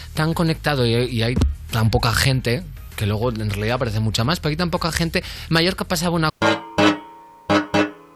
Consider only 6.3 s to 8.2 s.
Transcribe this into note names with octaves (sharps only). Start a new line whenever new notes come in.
G#2
G2
G2
G2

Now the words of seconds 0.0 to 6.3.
tan conectado y, y hay tan poca gente, que luego en realidad parece mucha más, pero hay tan poca gente, Mallorca pasaba una